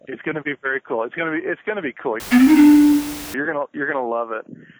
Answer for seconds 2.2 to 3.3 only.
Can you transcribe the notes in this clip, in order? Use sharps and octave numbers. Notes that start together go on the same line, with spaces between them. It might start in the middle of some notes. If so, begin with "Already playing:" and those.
B3
C4
D#4
D4